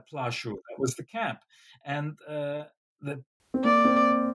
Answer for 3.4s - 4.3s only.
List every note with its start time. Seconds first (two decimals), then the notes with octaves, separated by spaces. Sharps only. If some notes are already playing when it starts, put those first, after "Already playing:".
3.54 C4
3.64 A#3 D5
3.85 C4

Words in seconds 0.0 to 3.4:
That was the camp. And the